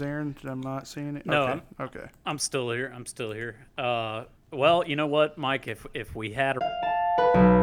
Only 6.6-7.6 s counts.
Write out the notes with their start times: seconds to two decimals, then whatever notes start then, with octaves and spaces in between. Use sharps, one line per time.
6.61 F5
6.83 A5
7.18 B4
7.34 B1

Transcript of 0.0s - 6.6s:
Aaron? Did I'm not seeing it. No, Okay. I'm- okay. I'm still here. I'm still here. Uh, well, you know what, Mike? If if we had a